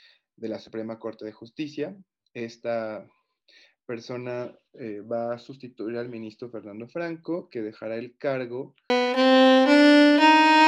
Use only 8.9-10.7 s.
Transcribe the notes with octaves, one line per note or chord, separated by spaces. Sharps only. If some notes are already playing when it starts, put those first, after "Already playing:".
Already playing: B3
C4
D4
D#4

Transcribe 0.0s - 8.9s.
de la Suprema Corte de Justicia. Esta persona eh, va a sustituir al ministro Fernando Franco, que dejará el cargo